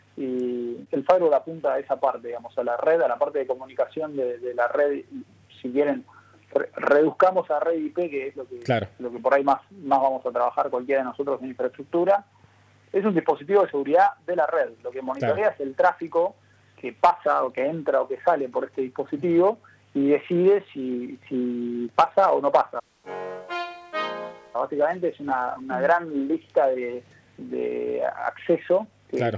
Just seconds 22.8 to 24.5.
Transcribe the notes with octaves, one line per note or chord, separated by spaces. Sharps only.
F#2 C#3 G#3
F4
A#2 F3 G#3 D#4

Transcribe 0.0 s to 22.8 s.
Y el firewall apunta a esa parte, digamos, a la red, a la parte de comunicación de, de la red. Si quieren, re- reduzcamos a red IP, que es lo que, Claro. lo que por ahí más, más vamos a trabajar cualquiera de nosotros en infraestructura. Es un dispositivo de seguridad de la red. Lo que monitorea es el tráfico que pasa o que entra o que sale por este dispositivo y decide si, si pasa o no pasa.